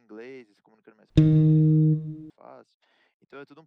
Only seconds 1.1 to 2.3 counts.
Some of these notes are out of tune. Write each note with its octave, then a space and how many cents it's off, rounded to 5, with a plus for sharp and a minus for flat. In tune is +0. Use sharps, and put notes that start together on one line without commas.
D#3 +0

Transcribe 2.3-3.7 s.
fácil. Então é tudo um